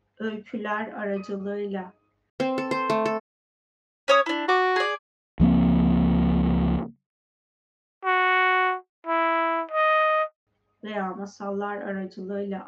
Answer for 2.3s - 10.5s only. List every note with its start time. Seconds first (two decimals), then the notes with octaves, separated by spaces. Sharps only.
2.40 C4
2.58 A4
2.71 C5
2.90 A3
3.06 A4
4.08 C#4 C#5 D#6
4.26 D4 E4
4.49 F#4 D6
4.76 G#4 D5
5.40 C#2 F3 A#3 C4
8.05 F#4
9.07 E4
9.71 D#5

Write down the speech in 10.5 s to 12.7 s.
veya masallar aracılığıyla